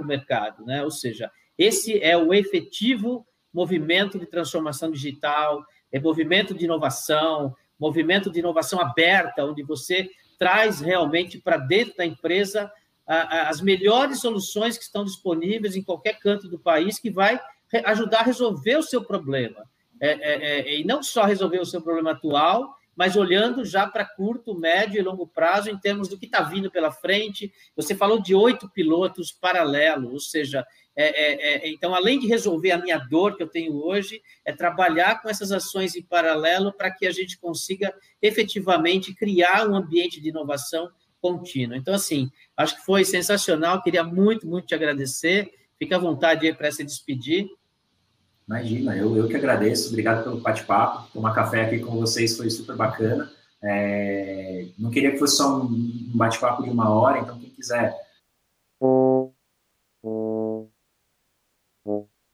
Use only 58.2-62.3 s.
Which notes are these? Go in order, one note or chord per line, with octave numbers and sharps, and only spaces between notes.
C3
A2
G#2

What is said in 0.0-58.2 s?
o mercado, né? ou seja, esse é o efetivo movimento de transformação digital, é movimento de inovação, movimento de inovação aberta, onde você traz realmente para dentro da empresa as melhores soluções que estão disponíveis em qualquer canto do país, que vai ajudar a resolver o seu problema. É, é, é, e não só resolver o seu problema atual, mas olhando já para curto, médio e longo prazo em termos do que está vindo pela frente. Você falou de oito pilotos paralelos, ou seja, é, é, é, então, além de resolver a minha dor que eu tenho hoje, é trabalhar com essas ações em paralelo para que a gente consiga efetivamente criar um ambiente de inovação contínua. Então, assim, acho que foi sensacional, queria muito, muito te agradecer. Fica à vontade aí para se despedir. Imagina, eu, eu que agradeço, obrigado pelo bate-papo. Tomar café aqui com vocês foi super bacana. É, não queria que fosse só um bate-papo de uma hora, então quem quiser